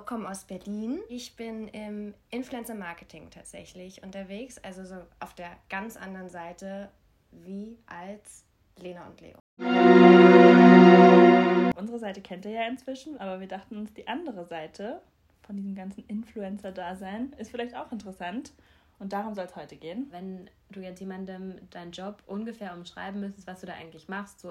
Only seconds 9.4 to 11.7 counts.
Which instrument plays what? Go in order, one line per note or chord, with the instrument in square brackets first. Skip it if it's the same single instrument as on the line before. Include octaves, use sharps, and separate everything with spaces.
[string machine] F#3 B3 F4 F5 A#5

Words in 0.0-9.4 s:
Ich komme aus Berlin. Ich bin im Influencer-Marketing tatsächlich unterwegs, also so auf der ganz anderen Seite wie als Lena und Leo.